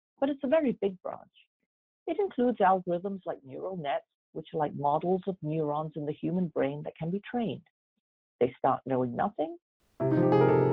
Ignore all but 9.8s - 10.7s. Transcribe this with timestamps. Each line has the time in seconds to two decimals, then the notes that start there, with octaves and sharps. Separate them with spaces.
10.00 C3 E4
10.11 D#4
10.17 F3
10.22 G4
10.32 C3 G#4
10.41 A#4
10.48 C3 A4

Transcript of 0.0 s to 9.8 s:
but it's a very big branch. It includes algorithms like neural nets, which are like models of neurons in the human brain that can be trained. They start knowing nothing,